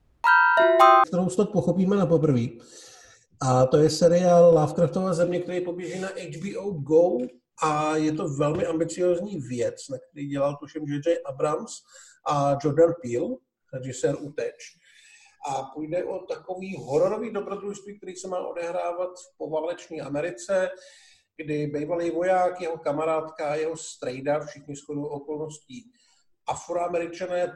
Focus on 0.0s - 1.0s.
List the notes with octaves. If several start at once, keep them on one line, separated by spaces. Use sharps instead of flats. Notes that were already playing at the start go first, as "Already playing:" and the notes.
A#5 B5 F6 G6
F4 F#4 E5
G5 C6 D#6 E6 G6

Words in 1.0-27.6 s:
kterou snad pochopíme na poprvé. A to je seriál Lovecraftova země, který poběží na HBO Go a je to velmi ambiciozní věc, na který dělal tuším J.J. Abrams a Jordan Peele, režisér Uteč. A půjde o takový hororový dobrodružství, který se má odehrávat v poválečné Americe, kdy bývalý voják, jeho kamarádka, jeho strejda, všichni shodou okolností, afroameričané